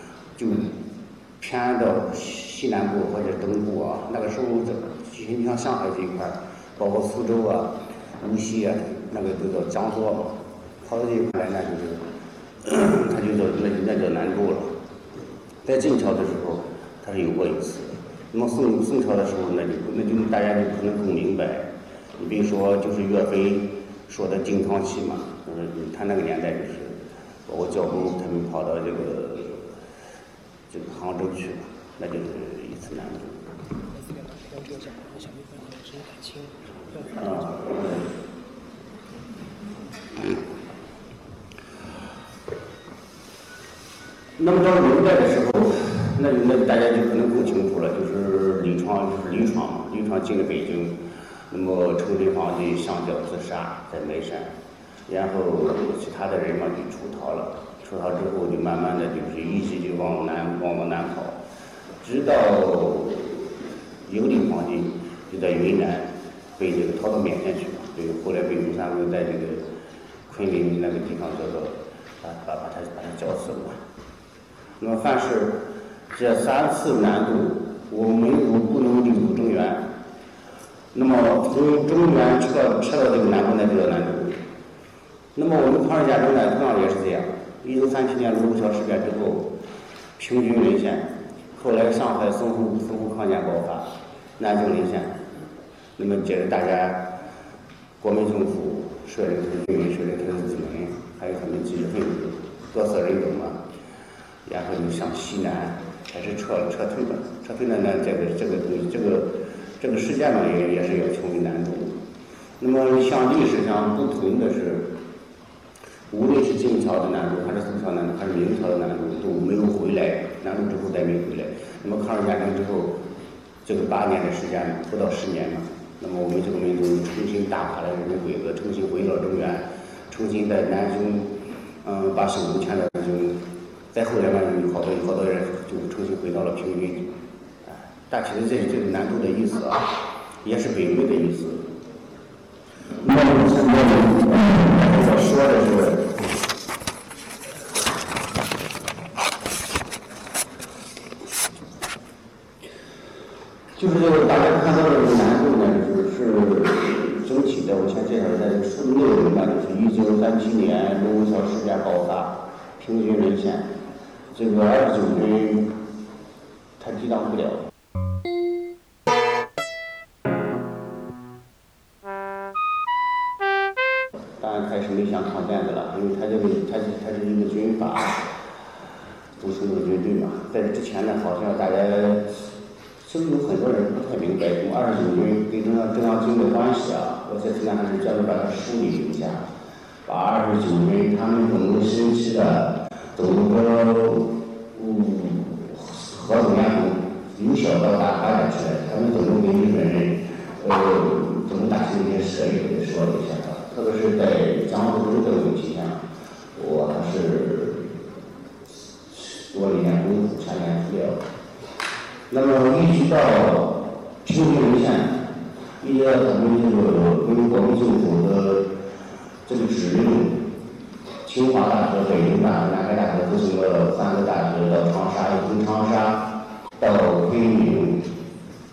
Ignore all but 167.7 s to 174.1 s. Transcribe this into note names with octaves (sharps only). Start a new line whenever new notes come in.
F#2
F4
B2 A#3 A4
E5
B1 C#3 F3 G#3
B2
G3
D#6
B5
G4
C5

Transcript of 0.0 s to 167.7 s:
就偏到西南部或者东部啊。那个时候这你像上海这一块包括苏州啊、无锡啊，那个都叫江左嘛，跑到这一块来那就是他就叫那那叫南渡了。在晋朝的时候，他是有过一次。那么宋宋朝的时候，那就那就大家就可能更明白。你比如说，就是岳飞说的靖康起嘛，就是，他那个年代就是，包括教宗他们跑到这个这个杭州去了，那就是一次南渡。啊，那么到明代的时候。那那大家就可能更清楚了，就是李创，就是李创嘛，李创进了北京，那么成吉皇帝上吊自杀在眉山，然后其他的人嘛就出逃了，出逃之后就慢慢的就是一直就往南往往南跑，直到永历皇帝就在云南被这个逃到缅甸去了，对，后来被吴三桂在这个昆明那个地方叫做把把把他把他绞死了，那么凡是。这三次南渡，我们民族不能立足中原。那么从中原撤撤到这个南部，那就叫南渡。那么我们抗日战争呢，同样也是这样。一九三七年卢沟桥事变之后，平均沦陷。后来上海淞沪淞沪抗战爆发，南京沦陷。那么接着大家，国民政府率领军民，率领子民，还有他们知识分子，各色人种嘛，然后就向西南。开始撤撤退了，撤退了呢，这个这个东西，这个这个事件嘛，也也是要成为难度。那么像历史上不同的是，无论是晋朝的南渡，还是宋朝南渡，还是明朝的南渡，都没有回来。南渡之后再没回来。那么抗日战争之后，这个八年的时间，不到十年嘛。那么我们这个民族重新打垮了日本鬼子，重新回到中原，重新在南京，嗯，把手中牵的就。再后来嘛，有好多好多人就重新回到了平均，啊，大体的这这个难度的意思啊，也是北归的意思。那么现在我说的是，就是这个大家看到的这个难度呢，就是是整体的，我先介绍一下这个数内容吧，就是一九三七年龙桥事件爆发，平均沦陷，这个二十九军他抵挡不了，